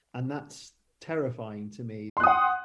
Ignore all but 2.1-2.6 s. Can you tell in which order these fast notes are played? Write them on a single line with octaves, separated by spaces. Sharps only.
C6 F#6 D#6 F#5 G5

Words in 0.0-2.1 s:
and that's terrifying to me.